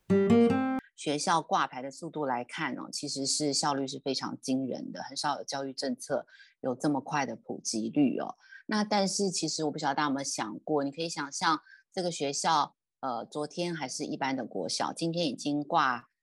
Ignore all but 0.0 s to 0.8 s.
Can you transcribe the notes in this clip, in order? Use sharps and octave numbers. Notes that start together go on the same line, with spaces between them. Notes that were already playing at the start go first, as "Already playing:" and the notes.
G3
A#3
C4